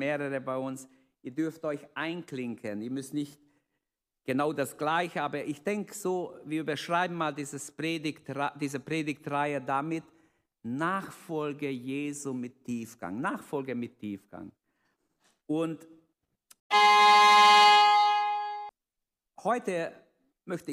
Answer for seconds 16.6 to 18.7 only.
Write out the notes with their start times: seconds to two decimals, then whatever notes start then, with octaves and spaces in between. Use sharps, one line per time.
16.72 G#4 C6